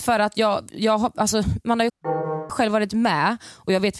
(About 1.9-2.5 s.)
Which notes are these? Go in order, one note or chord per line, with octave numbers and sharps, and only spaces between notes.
D#3 E4 G#4 B4 G5 C#6
D#3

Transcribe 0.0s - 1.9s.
för att jag, jag, alltså, man har ju